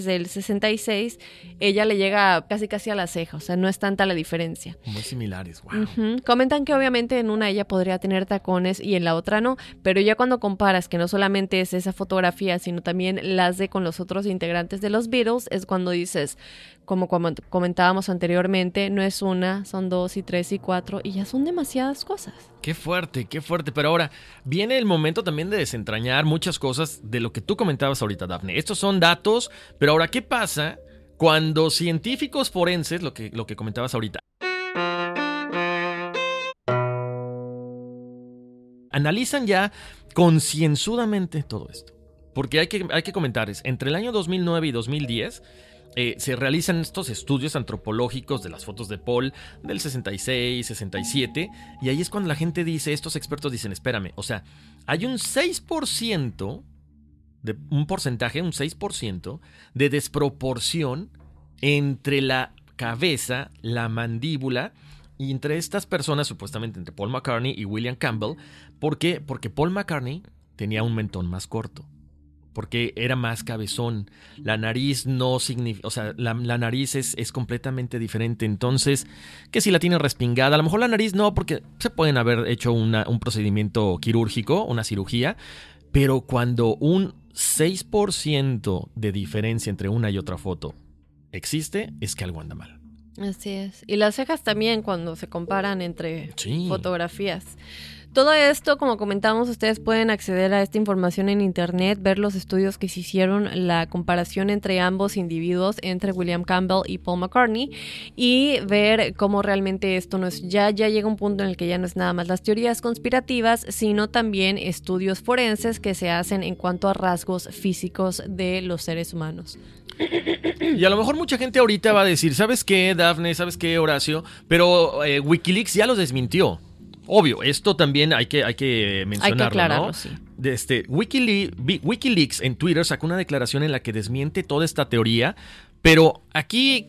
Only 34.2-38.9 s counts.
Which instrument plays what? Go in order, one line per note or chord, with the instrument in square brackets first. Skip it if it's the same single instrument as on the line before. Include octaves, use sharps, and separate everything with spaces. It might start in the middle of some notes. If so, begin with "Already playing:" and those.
[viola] F#4
F3
D4
F3
C5
[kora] B2 B3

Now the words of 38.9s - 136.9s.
analizan ya concienzudamente todo esto? Porque hay que, hay que comentar, entre el año 2009 y 2010 eh, se realizan estos estudios antropológicos de las fotos de Paul del 66, 67, y ahí es cuando la gente dice, estos expertos dicen, espérame, o sea, hay un 6%, de, un porcentaje, un 6% de desproporción entre la cabeza, la mandíbula, y entre estas personas, supuestamente entre Paul McCartney y William Campbell, ¿por qué? Porque Paul McCartney tenía un mentón más corto porque era más cabezón. La nariz no significa, o sea, la, la nariz es, es, completamente diferente. Entonces, que si la tiene respingada, a lo mejor la nariz no, porque se pueden haber hecho una, un procedimiento quirúrgico, una cirugía, pero cuando un 6% de diferencia entre una y otra foto existe, es que algo anda mal. Así es. Y las cejas también cuando se comparan entre sí. fotografías. Todo esto, como comentamos, ustedes pueden acceder a esta información en internet, ver los estudios que se hicieron, la comparación entre ambos individuos, entre William Campbell y Paul McCartney, y ver cómo realmente esto no es, ya, ya llega un punto en el que ya no es nada más las teorías conspirativas, sino también estudios forenses que se hacen en cuanto a rasgos físicos de los seres humanos. Y a lo mejor mucha gente ahorita va a decir, ¿sabes qué, Dafne? ¿Sabes qué, Horacio? Pero eh, Wikileaks ya los desmintió. Obvio, esto también hay que, hay que mencionarlo, hay que aclararlo, ¿no? sí. De este, Wikileaks, Wikileaks en Twitter sacó una declaración en la que desmiente toda esta teoría, pero aquí,